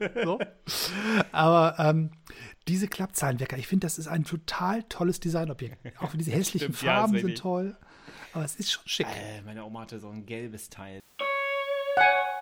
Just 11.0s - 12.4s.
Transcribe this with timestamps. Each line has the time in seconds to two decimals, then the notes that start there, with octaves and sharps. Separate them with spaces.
11.21 C#5
11.97 F#5 G#5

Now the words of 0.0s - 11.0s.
so. Aber ähm, diese Klappzahlenwecker, ich finde, das ist ein total tolles Designobjekt. Auch diese hässlichen Stimmt, ja, Farben sind richtig. toll. Aber es ist schon schick. Äh, meine Oma hatte so ein gelbes Teil.